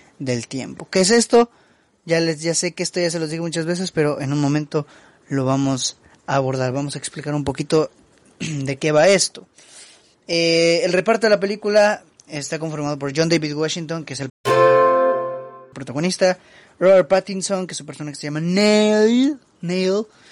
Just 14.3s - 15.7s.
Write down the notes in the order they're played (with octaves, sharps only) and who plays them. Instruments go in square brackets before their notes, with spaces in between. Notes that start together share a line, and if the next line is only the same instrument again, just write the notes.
[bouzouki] C3 A3 F4 C5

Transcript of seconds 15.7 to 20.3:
protagonista, Robert Pattinson, que su personaje se llama Neil, Neil,